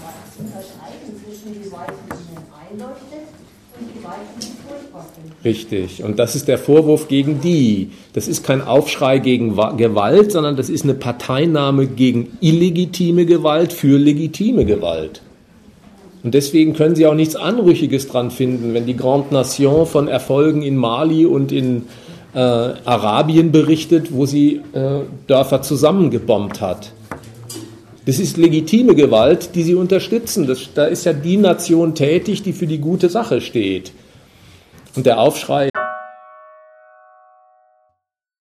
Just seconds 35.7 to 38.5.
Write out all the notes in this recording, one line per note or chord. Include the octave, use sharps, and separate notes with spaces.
D#5 F#5 C#6 E6 F#6 A6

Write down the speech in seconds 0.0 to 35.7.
unterscheiden zwischen die ihnen einleuchtet und Gewalt, die furchtbar finden. Richtig. Und das ist der Vorwurf gegen die. Das ist kein Aufschrei gegen Wa- Gewalt, sondern das ist eine Parteinahme gegen illegitime Gewalt für legitime Gewalt. Und deswegen können Sie auch nichts Anrüchiges dran finden, wenn die Grande Nation von Erfolgen in Mali und in äh, Arabien berichtet, wo sie äh, Dörfer zusammengebombt hat. Das ist legitime Gewalt, die sie unterstützen. Das, da ist ja die Nation tätig, die für die gute Sache steht. Und der Aufschrei